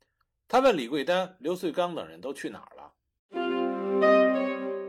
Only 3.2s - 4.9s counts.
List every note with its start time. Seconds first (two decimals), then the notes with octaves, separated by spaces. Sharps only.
3.35 G3 C4 F4
4.02 D#5
4.34 C#5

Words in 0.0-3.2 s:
他问李桂丹、刘穗刚等人都去哪儿了。